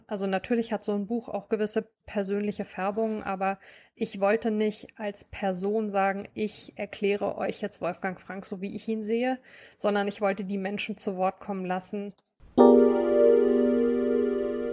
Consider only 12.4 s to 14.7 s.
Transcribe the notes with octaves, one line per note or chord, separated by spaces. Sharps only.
B3 F4 G4 G#4 A#4 D5